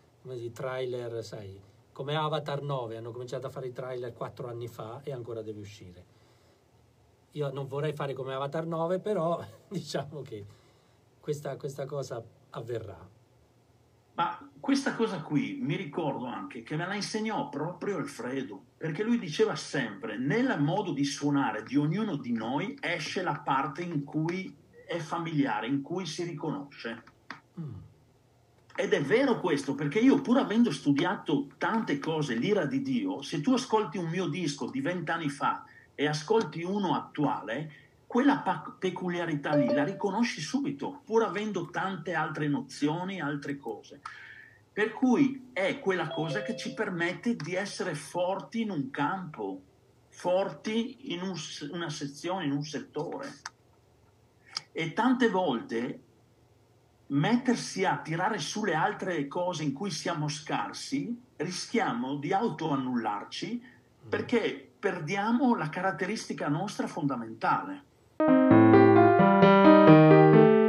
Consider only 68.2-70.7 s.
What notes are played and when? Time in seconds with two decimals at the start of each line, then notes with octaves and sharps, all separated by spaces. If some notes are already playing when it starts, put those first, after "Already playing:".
Already playing: D#4
68.28 C4
68.51 A2
68.73 G4
68.96 F4
69.19 G3
69.42 G3
69.64 D#4
69.87 D#3
70.11 G4
70.33 A3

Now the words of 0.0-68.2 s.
come si, trailer sai come Avatar 9 hanno cominciato a fare i trailer quattro anni fa e ancora deve uscire io non vorrei fare come Avatar 9 però diciamo che questa, questa cosa avverrà. Ma questa cosa qui mi ricordo anche che me la insegnò proprio Alfredo, perché lui diceva sempre, nel modo di suonare di ognuno di noi esce la parte in cui è familiare, in cui si riconosce. Mm. Ed è vero questo, perché io pur avendo studiato tante cose, l'ira di Dio, se tu ascolti un mio disco di vent'anni fa e ascolti uno attuale, quella pa- peculiarità lì la riconosci subito, pur avendo tante altre nozioni, altre cose. Per cui è quella cosa che ci permette di essere forti in un campo, forti in un una sezione, in un settore. E tante volte mettersi a tirare su le altre cose in cui siamo scarsi, rischiamo di autoannullarci perché perdiamo la caratteristica nostra fondamentale.